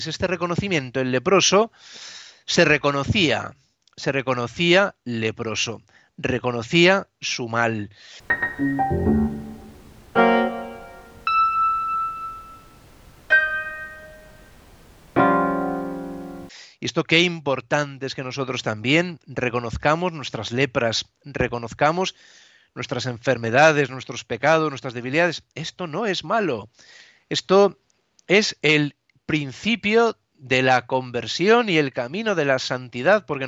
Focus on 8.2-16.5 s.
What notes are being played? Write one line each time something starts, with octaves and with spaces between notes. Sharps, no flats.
A#6
A#6
C#3
G5
F1
D2
F#3 A#3 C4
E6
D#5 G6
F3 G3 C#4 F4 F#5